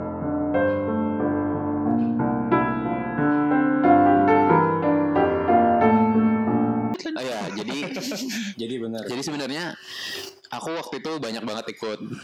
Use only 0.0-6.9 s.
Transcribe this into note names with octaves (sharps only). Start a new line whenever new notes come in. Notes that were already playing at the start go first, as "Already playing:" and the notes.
Already playing: F1 F2
D3
G2 C5
A3
G1
D3
A#2
C2
C2 E4
F3
D3
C4
G2 F4
G4
G3
A4
E3 A#4
D4
F2 G4
A#3 F4
A2 A4
A3
A#1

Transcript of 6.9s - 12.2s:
Oh ya jadi Jadi benar. jadi sebenarnya aku waktu itu banyak banget ikut